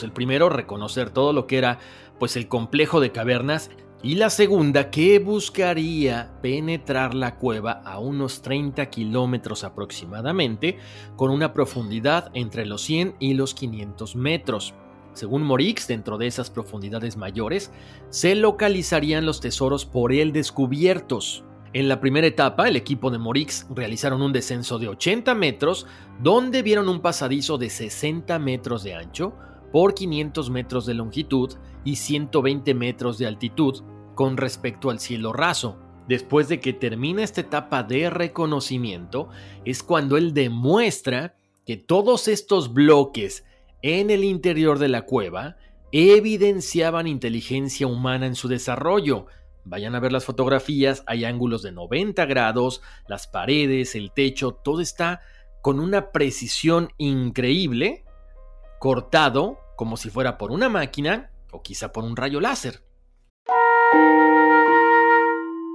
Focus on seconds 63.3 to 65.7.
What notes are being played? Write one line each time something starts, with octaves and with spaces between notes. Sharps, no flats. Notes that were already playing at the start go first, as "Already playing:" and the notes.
A#4 F#5 B5
D#4 B4 G5
E4 C6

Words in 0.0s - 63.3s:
El primero, reconocer todo lo que era pues el complejo de cavernas y la segunda que buscaría penetrar la cueva a unos 30 kilómetros aproximadamente, con una profundidad entre los 100 y los 500 metros. Según Morix, dentro de esas profundidades mayores, se localizarían los tesoros por él descubiertos. En la primera etapa, el equipo de Morix realizaron un descenso de 80 metros, donde vieron un pasadizo de 60 metros de ancho por 500 metros de longitud y 120 metros de altitud con respecto al cielo raso. Después de que termina esta etapa de reconocimiento, es cuando él demuestra que todos estos bloques en el interior de la cueva evidenciaban inteligencia humana en su desarrollo. Vayan a ver las fotografías, hay ángulos de 90 grados, las paredes, el techo, todo está con una precisión increíble, cortado como si fuera por una máquina o quizá por un rayo láser.